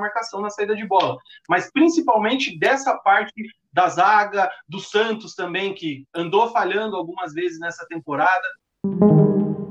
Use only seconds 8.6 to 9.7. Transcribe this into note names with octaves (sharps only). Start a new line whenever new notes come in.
G3
F3
G#3
D#3
G3